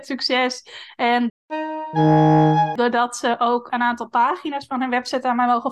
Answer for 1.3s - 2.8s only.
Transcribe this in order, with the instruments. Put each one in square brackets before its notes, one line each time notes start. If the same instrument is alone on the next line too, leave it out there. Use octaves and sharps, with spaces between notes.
[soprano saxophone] D#4
[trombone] D#3 [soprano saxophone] G#5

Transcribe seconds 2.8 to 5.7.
doordat ze ook een aantal pagina's van hun website aan mij mogen